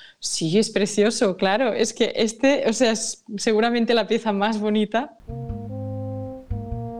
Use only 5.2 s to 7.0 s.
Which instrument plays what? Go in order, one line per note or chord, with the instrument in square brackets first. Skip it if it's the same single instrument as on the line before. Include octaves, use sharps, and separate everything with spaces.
[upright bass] C3 [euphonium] A#3
[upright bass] G#2
[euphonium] C4
[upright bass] G#2 [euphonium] A#3
[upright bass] A#2